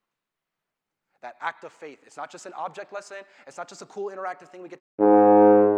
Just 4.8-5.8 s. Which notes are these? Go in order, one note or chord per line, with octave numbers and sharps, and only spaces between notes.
G#2